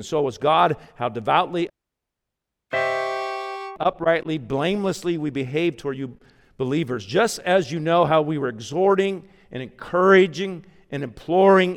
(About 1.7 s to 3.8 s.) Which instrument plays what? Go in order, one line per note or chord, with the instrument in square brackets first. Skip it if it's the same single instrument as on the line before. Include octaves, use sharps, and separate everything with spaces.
[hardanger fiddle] G4 C#6 [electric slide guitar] C5 D#5 E5